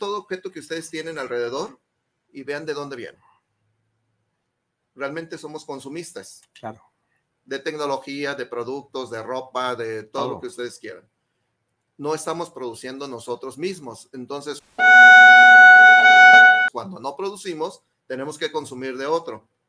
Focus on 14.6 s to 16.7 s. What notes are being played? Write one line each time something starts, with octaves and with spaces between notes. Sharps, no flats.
F#5
F#5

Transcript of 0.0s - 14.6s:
todo objeto que ustedes tienen alrededor y vean de dónde viene. Realmente somos consumistas. Claro. De tecnología, de productos, de ropa, de todo, lo que ustedes quieran. No estamos produciendo nosotros mismos. Entonces,